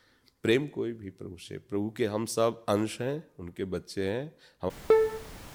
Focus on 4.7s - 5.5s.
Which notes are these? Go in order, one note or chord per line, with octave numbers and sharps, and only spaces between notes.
A4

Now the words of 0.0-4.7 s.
प्रेम कोई भी प्रभु से प्रभु के हम सब अंश हैं उनके बच्चे हैं। हम